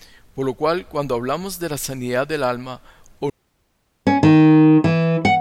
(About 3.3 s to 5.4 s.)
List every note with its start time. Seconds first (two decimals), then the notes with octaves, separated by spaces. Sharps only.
4.07 C#4
4.23 D#3
4.84 E3
5.25 F#5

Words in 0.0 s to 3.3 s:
Por lo cual, cuando hablamos de la sanidad del alma o